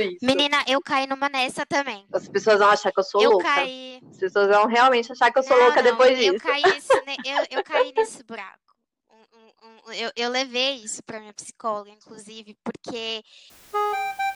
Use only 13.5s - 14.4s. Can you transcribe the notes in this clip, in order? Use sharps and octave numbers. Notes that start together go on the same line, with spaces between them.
G#4
G5
G5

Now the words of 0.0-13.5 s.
isso? Menina, eu caí numa nessa também. As pessoas vão achar que eu sou eu louca. Caí... As pessoas vão realmente achar que eu sou não, louca não, depois disso. Eu caí nesse, eu, eu caí nesse buraco. Eu, eu levei isso para minha psicóloga, inclusive, porque